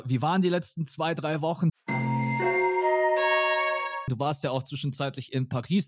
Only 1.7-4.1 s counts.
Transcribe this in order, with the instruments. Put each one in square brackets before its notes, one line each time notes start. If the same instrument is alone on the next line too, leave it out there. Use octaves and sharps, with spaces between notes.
[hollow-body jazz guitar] A2 C3 [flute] A#5 [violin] C7
[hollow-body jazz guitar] F#4 C5 F5
[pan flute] D#5
[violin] C#5